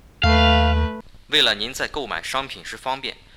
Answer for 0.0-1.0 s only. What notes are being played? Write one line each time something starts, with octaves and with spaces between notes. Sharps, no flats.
D#2 A3 B4 F5